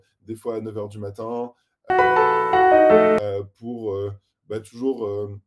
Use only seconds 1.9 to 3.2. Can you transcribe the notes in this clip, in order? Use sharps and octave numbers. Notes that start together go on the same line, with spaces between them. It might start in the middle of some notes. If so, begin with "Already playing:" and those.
Already playing: F#4 F#5
B4 B5
A4 A5
F#4 F#5
D#4 D#5
A3 A4